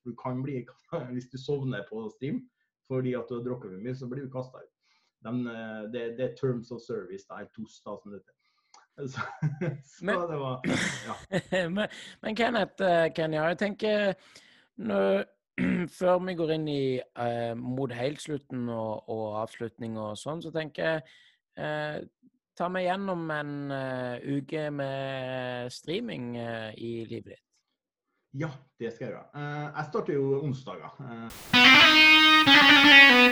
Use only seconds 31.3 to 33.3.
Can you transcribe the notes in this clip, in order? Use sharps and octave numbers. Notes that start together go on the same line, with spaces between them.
B3
C4
D4
E4
D#4
C#4
D4
C#4
D4
C#4
D4
C#4
B3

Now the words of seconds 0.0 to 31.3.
Du kan bli, Hvis du sovner på stream fordi at du har drukket for mye, så blir du kasta ut. Den, uh, det, det, er terms of service. Det er TOS, da, som dette. Så, så men, det var Ja. men, men Kenneth, Kenya, jeg tenker nå, før vi går inn i eh, mot helt slutten og, og, avslutning og sånn, så tenker jeg eh, ta meg gjennom en uh, uke med streaming uh, i livet ditt. Ja, det skal jeg gjøre. Uh, jeg starter jo onsdager.